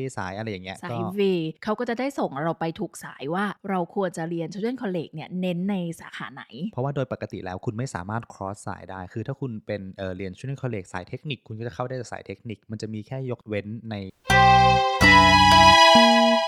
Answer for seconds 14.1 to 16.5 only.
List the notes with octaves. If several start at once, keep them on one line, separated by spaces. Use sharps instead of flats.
B1 G4 C5
C2 F#2 D4 B4 E5 G#5 A#5 B5
E4
A#3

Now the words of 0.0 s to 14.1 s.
สายอะไรอย่างเงี้ย สาก็ย V เขาก็จะได้ส่งเราไปถูกสายว่าเราควรจะเรียน Student College เนี่ยเน้นในสาขาไหน เพราะว่าโดยปกติแล้วคุณไม่สามารถ cross สายได้ คือถ้าคุณเป็นเอ่อเรียน student college สายเทคนิคคุณก็จะเข้าได้แต่สายเทคนิค มันจะมีแค่ยกเว้นใน